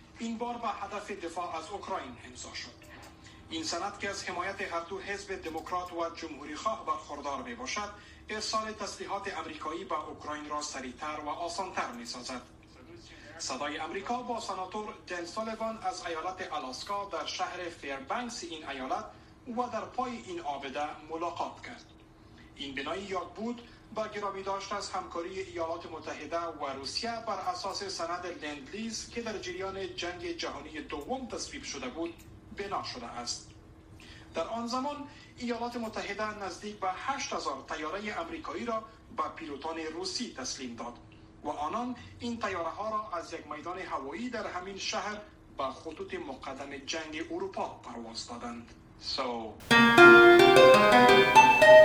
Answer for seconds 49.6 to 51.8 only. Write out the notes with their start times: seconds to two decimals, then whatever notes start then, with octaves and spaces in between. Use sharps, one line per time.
49.71 A#3
49.98 F4
50.39 G4
50.56 C5
50.74 G#3
50.92 B3
51.09 G4
51.35 A5
51.62 D#5